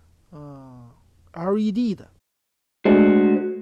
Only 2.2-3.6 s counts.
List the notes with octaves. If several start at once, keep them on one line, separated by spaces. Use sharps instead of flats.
G#3 A3 D4 F#4 C5